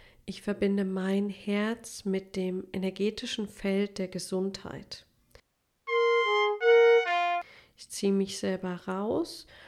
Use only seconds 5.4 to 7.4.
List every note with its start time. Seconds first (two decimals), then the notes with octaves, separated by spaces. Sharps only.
5.88 A#4 C6
6.24 G#4
6.61 A#4 F#5
7.06 F4 F5